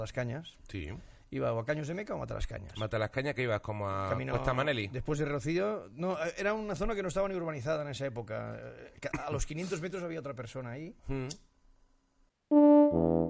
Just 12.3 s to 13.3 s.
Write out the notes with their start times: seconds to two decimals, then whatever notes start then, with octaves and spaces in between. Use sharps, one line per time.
12.52 D4
12.93 E2